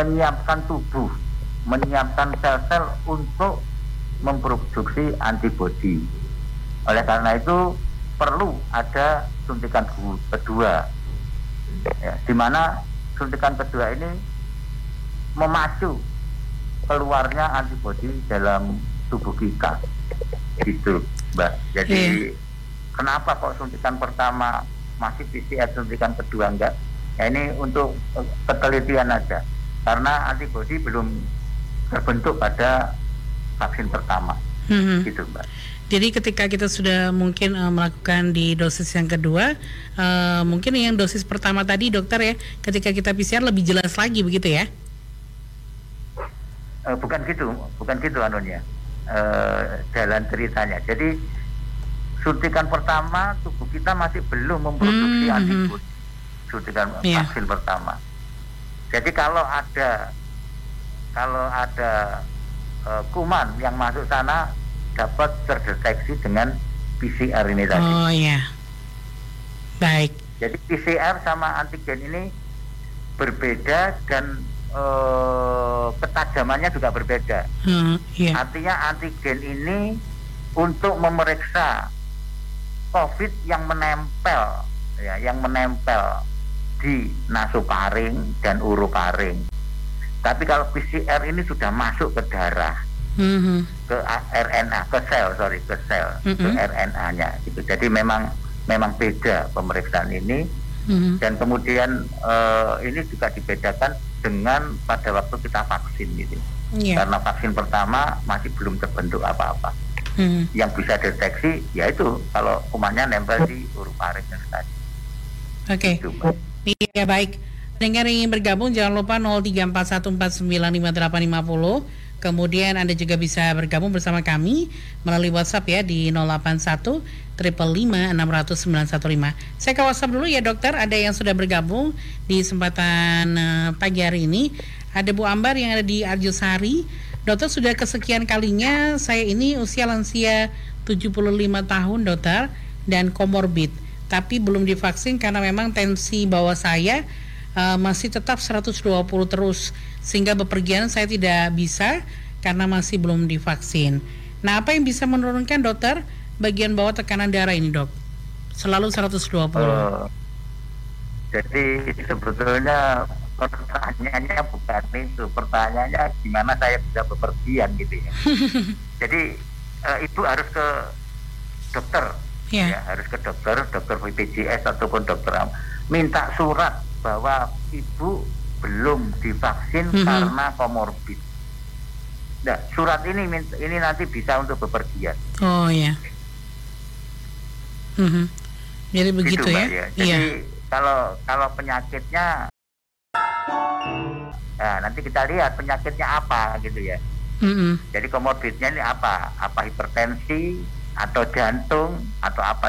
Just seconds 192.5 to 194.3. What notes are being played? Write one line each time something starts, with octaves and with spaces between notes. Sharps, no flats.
F5 A5 A#5 E6 G#6 A6
D4 F#5 A5 C#6
C2 E7 F7
D3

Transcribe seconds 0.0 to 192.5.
menyiapkan tubuh, menyiapkan sel-sel untuk memproduksi antibodi. Oleh karena itu perlu ada suntikan kedua ya, di mana suntikan kedua ini memacu keluarnya antibodi dalam tubuh kita. Gitu mbak. Jadi yeah. kenapa kok suntikan pertama masih PCR suntikan kedua enggak ya ini untuk penelitian aja. Karena antibodi belum terbentuk pada vaksin pertama. Mm -hmm. gitu mbak jadi ketika kita sudah mungkin uh, melakukan di dosis yang kedua, uh, mungkin yang dosis pertama tadi dokter ya, ketika kita PCR lebih jelas lagi begitu ya? Uh, bukan gitu, bukan gitu anunya, uh, jalan ceritanya. Jadi suntikan pertama tubuh kita masih belum memproduksi mm -hmm. antibodi, suntikan yeah. vaksin pertama. Jadi kalau ada kalau ada uh, kuman yang masuk sana dapat terdeteksi dengan PCR ini tadi. Oh iya. Baik. Jadi PCR sama antigen ini berbeda dan eh, ketajamannya juga berbeda. Hmm, iya. Artinya antigen ini untuk memeriksa COVID yang menempel, ya, yang menempel di nasofaring dan urofaring. Tapi kalau PCR ini sudah masuk ke darah, Mhm. Ke RNA, ke sel, sorry, ke sel, ke Mm-mm. RNA-nya. Gitu. Jadi memang memang beda pemeriksaan ini Mhm. dan kemudian eh, ini juga dibedakan dengan pada waktu kita vaksin gitu. Iya. Karena vaksin pertama masih belum terbentuk apa-apa. Mhm. Yang bisa deteksi yaitu kalau kumannya nempel di urofaring tadi. Oke. Itu, Mbak. Iya baik. Dengar yang ingin bergabung jangan lupa 0341495850. Kemudian Anda juga bisa bergabung bersama kami melalui WhatsApp ya di 081 355 600 Saya ke WhatsApp dulu ya dokter. Ada yang sudah bergabung di kesempatan eh, pagi hari ini. Ada Bu Ambar yang ada di Arjosari. Dokter sudah kesekian kalinya saya ini usia lansia 75 tahun dokter dan komorbid tapi belum divaksin karena memang tensi bawah saya uh, masih tetap 120 terus sehingga bepergian saya tidak bisa karena masih belum divaksin. Nah, apa yang bisa menurunkan dokter bagian bawah tekanan darah ini, Dok? Selalu 120. Eh, jadi sebetulnya pertanyaannya bukan itu, pertanyaannya gimana saya bisa bepergian gitu ya. jadi eh, ibu harus ke dokter, Ya. ya harus ke dokter, dokter BPJS ataupun dokter minta surat bahwa ibu belum divaksin Mhm. karena komorbid. Nah, surat ini ini nanti bisa untuk bepergian. Oh ya. Mhm. Jadi begitu Gitu, ya? Mbak, Jadi Iya. kalau kalau penyakitnya